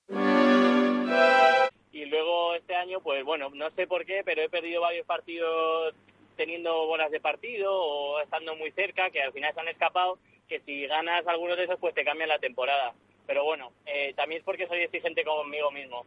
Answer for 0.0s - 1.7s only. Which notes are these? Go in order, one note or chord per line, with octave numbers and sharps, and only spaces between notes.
G3 B3 D4 F4 C#5 D5
B4 C5 E5 G5